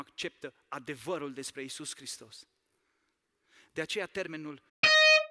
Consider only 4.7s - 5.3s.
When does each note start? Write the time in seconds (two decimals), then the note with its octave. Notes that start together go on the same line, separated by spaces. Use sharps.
4.84 D#5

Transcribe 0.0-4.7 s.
acceptă adevărul despre Isus Hristos. De aceea termenul